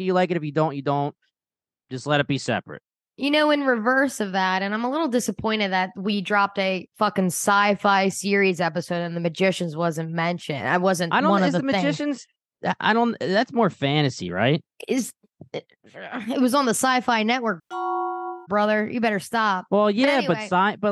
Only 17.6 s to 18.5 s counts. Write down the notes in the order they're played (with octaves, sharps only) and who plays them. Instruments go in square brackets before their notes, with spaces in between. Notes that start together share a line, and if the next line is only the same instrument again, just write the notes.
[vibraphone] F4 F#5 A#5 B5 C#6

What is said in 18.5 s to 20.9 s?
brother. You better stop. Well, yeah, but anyway. sci- but